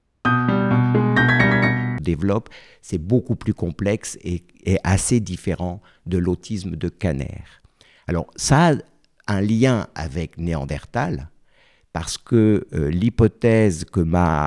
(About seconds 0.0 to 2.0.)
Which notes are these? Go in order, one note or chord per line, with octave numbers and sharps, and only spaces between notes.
B2 D#6 G6
G3
B2
G#3
B2 G6 A#6
G#6 B6
G3 A#6 C#7
G#6 B6
B2 A#6 C#7